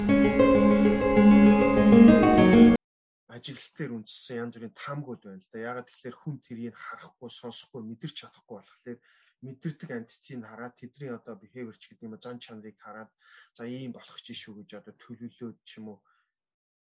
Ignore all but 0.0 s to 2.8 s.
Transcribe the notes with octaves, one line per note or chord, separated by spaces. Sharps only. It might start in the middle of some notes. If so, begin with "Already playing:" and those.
Already playing: G#3
C#4
G#4
C5
G#3
C#4
G#4
C5
G#3
C#4
G#4
C5
G#3
A#3
D#4
F#4
F#3
A#3